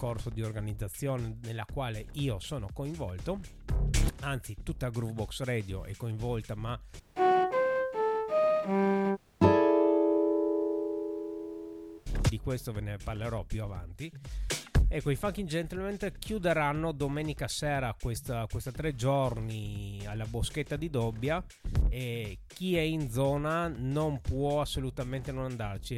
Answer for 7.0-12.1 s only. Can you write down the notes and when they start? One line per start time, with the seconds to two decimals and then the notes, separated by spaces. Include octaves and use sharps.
7.19 F#4
7.54 C5
7.94 A4
8.30 D#5
8.67 G3
9.41 E4 G#4 A4 D5